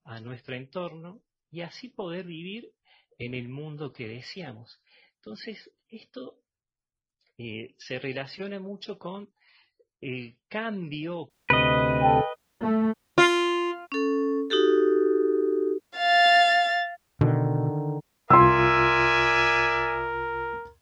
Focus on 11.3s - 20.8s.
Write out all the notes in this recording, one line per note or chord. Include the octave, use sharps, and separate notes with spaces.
D2 C3 B4 D#5
A4 G5
A3
F4
C#4 A4
D#4 F#4 G4 A4
F5 A6
B2 D3 D#3
C2 F4 A#4 D5 E5 G#5 C6 E6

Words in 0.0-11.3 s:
a nuestro entorno y así poder vivir en el mundo que deseamos. Entonces, esto eh, se relaciona mucho con el cambio